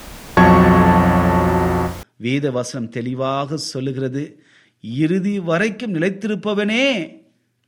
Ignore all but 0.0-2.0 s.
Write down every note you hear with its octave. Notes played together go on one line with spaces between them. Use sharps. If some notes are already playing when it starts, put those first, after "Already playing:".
B1 F2 F#3 A5 C#6 G#6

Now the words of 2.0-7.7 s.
வேதவசனம் தெளிவாக சொல்லுகிறது இறுதி வரைக்கும் நிலைத்திருப்பவனே